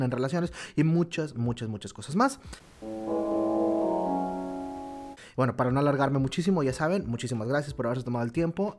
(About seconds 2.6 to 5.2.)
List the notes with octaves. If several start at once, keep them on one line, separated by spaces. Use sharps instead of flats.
A2
E3 G#3
A2
E3 G#3
F#3
C#4